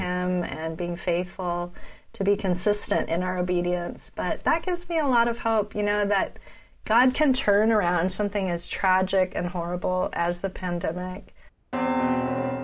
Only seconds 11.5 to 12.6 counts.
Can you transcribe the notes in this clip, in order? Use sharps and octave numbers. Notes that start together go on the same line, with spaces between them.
E2 C4
B2
E1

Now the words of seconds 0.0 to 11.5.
Him and being faithful to be consistent in our obedience. But that gives me a lot of hope, you know, that God can turn around something as tragic and horrible as the pandemic